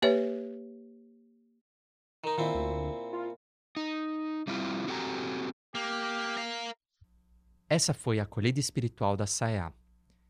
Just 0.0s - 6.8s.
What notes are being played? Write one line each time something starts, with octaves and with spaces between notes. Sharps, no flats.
A#3 G4 B4 C#5 E5
D#3 D#4
A#2 D#3 C4 E4
D2
F4
D#4
G3 C4 E4 F4
C4 F#4 G4 A4 G#5 A#5
A#3 G4
A#4 F5